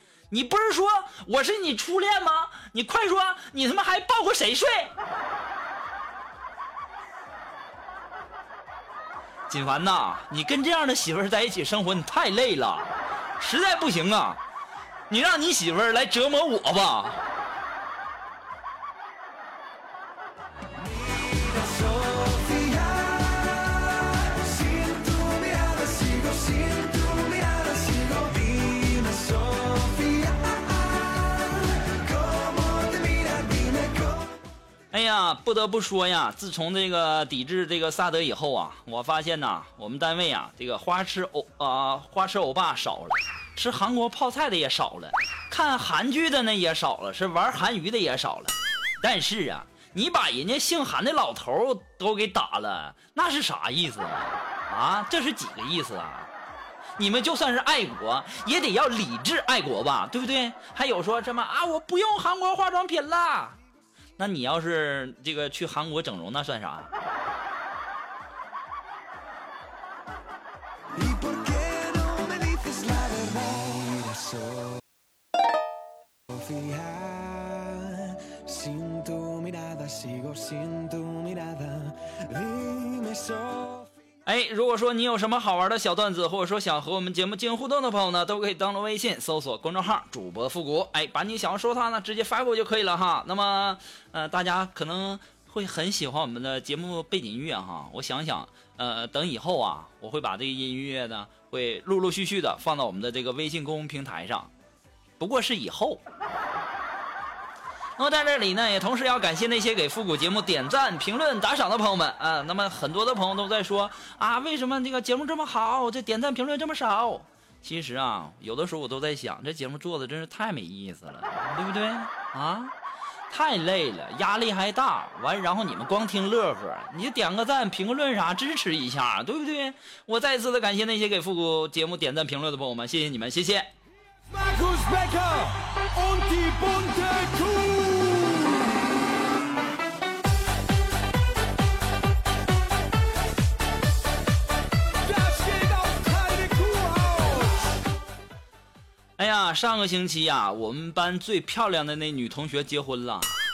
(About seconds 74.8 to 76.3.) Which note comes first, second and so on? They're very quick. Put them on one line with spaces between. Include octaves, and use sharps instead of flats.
F5 G5 A#4 A5 D#5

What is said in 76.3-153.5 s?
哎，如果说你有什么好玩的小段子，或者说想和我们节目进行互动的朋友呢，都可以登录微信搜索公众号“主播复古”，哎，把你想要说的话呢直接发给我就可以了哈。那么，呃，大家可能会很喜欢我们的节目背景音乐哈。我想想，呃，等以后啊，我会把这个音乐呢，会陆陆续续的放到我们的这个微信公众平台上，不过是以后。那么在这里呢，也同时要感谢那些给复古节目点赞、评论、打赏的朋友们啊。那么很多的朋友都在说啊，为什么这个节目这么好，这点赞评论这么少？其实啊，有的时候我都在想，这节目做的真是太没意思了，对不对啊？太累了，压力还大，完然后你们光听乐呵，你就点个赞、评个论啥，支持一下，对不对？我再次的感谢那些给复古节目点赞、评论的朋友们，谢谢你们，谢谢。哎呀，上个星期呀、我们班最漂亮的那女同学结婚了。